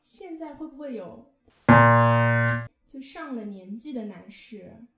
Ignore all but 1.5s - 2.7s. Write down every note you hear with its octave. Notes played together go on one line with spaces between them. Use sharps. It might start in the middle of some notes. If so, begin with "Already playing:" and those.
A#2